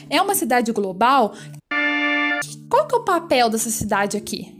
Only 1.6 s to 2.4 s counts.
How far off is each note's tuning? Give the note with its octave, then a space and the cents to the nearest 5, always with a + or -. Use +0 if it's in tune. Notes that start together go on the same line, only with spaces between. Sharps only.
D4 -10 D5 +0 F5 +20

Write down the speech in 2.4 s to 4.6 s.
Qual que é o papel dessa cidade aqui?